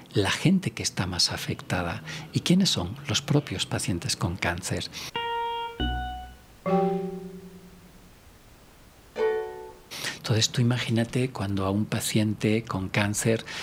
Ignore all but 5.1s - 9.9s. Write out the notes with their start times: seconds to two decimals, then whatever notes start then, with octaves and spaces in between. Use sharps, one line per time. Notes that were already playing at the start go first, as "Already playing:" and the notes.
5.16 A#4
5.80 B1 F#5
6.66 F3 F#3 F#4 G4 G5
9.16 F#4 A4 B4 D5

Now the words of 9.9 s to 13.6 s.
Entonces tú imagínate cuando a un paciente con cáncer